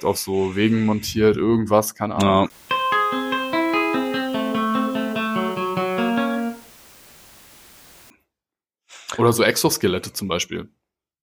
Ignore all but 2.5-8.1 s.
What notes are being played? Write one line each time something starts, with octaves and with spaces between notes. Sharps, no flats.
C5
G#4
C4
C5
E4
G#4
C4
C4
A3
A3
C4
A3
A3
F#3
F#3
F#3
A#3
C#4